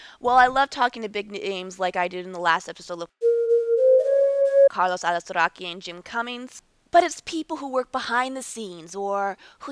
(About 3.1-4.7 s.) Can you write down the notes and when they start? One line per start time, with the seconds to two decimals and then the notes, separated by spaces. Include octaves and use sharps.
3.22 A#4
3.49 A#4
3.77 C5
3.99 D#5
4.04 C#5
4.45 C#5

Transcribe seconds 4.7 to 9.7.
Carlos Alazraqui and Jim Cummings, but it's people who work behind the scenes or who